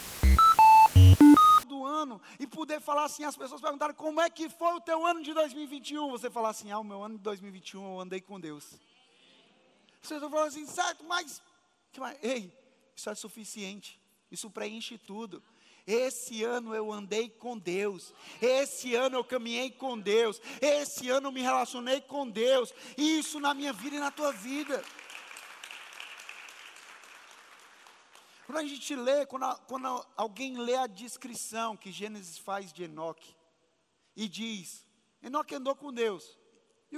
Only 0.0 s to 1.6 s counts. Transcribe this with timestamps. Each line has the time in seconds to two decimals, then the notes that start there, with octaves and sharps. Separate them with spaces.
0.23 C2
0.39 E6
0.59 A5
0.96 F#2
1.21 D4
1.37 D#6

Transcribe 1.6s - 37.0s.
do ano e poder falar assim, as pessoas perguntaram como é que foi o teu ano de 2021? Você falar assim, ah, o meu ano de 2021 eu andei com Deus. Você pessoas falam assim, certo, mas, ei, isso é suficiente, isso preenche tudo. Esse ano eu andei com Deus. Esse ano eu caminhei com Deus. Esse ano eu me relacionei com Deus. Isso na minha vida e na tua vida. Quando a gente lê, quando, quando alguém lê a descrição que Gênesis faz de Enoque, e diz: Enoque andou com Deus. E